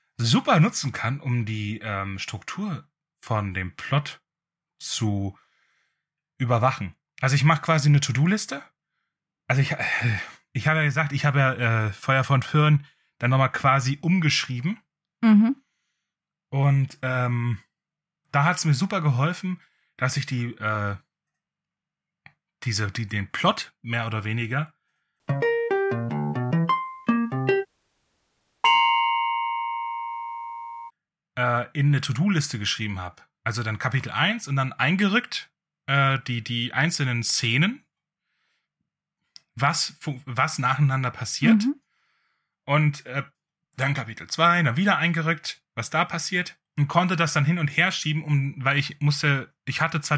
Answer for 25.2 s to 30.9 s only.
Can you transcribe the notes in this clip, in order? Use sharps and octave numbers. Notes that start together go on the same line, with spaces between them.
C#3
A#4
G4
A#2
D2
B2
E3
C6
A#3
C3
G4
A#5 C6 C7 C#7 F7 F#7